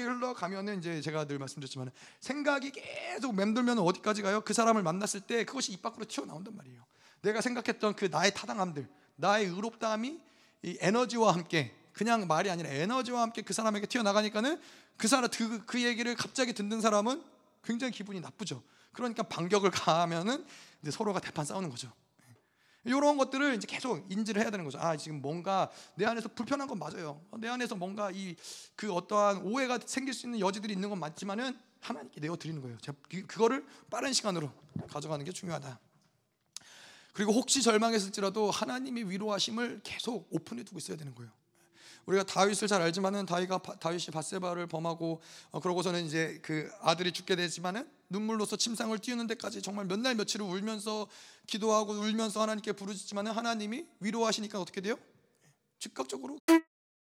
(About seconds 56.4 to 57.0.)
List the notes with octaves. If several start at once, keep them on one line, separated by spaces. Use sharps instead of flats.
E4